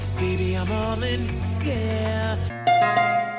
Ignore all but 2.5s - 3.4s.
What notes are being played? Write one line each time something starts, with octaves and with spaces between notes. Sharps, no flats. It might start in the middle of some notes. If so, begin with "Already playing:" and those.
Already playing: A#2
F5
G#3
F5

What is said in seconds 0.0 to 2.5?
Baby, I'm all in, yeah.